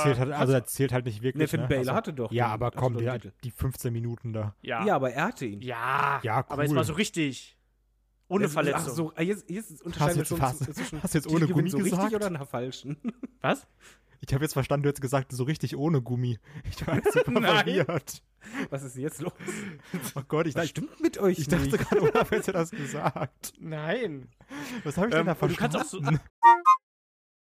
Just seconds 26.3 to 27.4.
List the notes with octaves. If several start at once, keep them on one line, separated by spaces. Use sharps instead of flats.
F4 A#5 D6
C6 D#6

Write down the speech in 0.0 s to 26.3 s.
Zählt halt, also er zählt halt nicht wirklich. Ne, Finn ne? Balor also, hatte doch Ja, den- aber komm, doch die, den Titel. die 15 Minuten da. ja. Ja, aber er hatte ihn. ja. Ja, Aber jetzt cool. mal so richtig. Ohne Jetzt- Verletzung. Ach so, ah, jetzt, jetzt Hast unterscheiden wir jetzt schon fast- zwischen hast jetzt ohne Gummi so richtig gesagt? oder nach falschen. Was? Ich habe jetzt verstanden, du hast gesagt, so richtig ohne Gummi. Ich war jetzt super verwirrt. Was ist denn jetzt los? Oh Gott, ich, Was dachte, stimmt mit euch ich dachte gerade, Olaf hätte das gesagt. Nein. Was habe ich denn Ähm, da und du kannst auch verstanden?